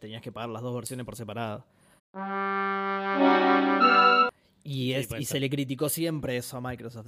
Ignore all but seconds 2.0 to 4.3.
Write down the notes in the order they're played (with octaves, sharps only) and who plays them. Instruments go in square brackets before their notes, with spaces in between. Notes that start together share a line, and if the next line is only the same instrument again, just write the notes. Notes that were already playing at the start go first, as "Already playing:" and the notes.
[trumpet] G3
[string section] C#4 D#4 F#4
[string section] B3 [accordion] E6 F6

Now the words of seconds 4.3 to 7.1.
Y, es, se le criticó siempre eso a Microsoft.